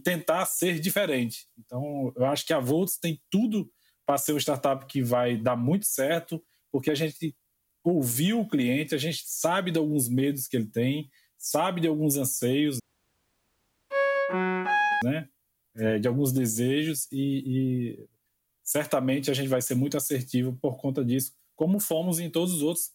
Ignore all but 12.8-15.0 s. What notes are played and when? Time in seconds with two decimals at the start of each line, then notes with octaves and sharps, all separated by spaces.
13.92 C#5
14.30 F#3
14.67 G#5